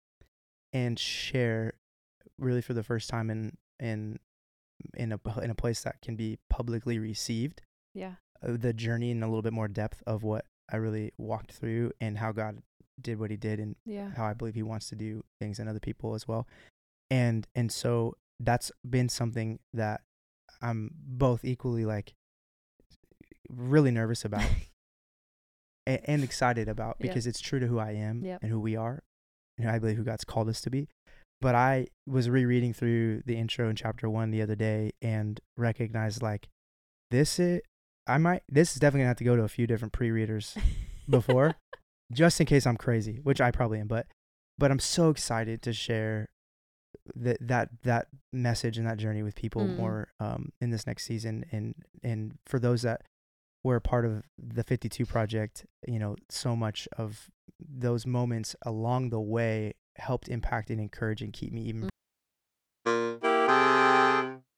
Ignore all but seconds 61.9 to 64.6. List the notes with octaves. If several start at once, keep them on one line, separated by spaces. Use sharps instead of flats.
A#2
A#3 E4 G4
C3 G#4 A4 G5